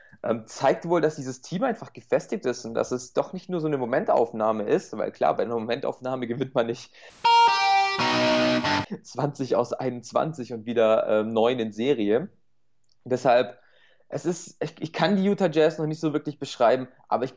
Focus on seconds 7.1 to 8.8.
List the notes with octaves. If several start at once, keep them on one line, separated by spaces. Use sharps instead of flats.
A#4
G4
B2 D#4
G2 D3